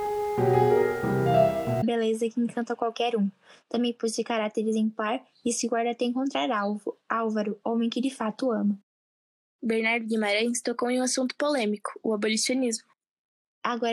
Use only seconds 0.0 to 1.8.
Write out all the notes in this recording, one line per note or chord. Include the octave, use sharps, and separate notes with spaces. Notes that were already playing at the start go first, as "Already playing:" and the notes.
Already playing: G#4
B2 F#3 G4
G#4
A#4
C3 E3 G3
F5
E5
B2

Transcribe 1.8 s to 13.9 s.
beleza que encanta qualquer um, também por seu caráter exemplar e se guarda até encontrar Alvo, Álvaro, homem que de fato ama. Bernardo Guimarães tocou em um assunto polêmico, o abolicionismo. Agora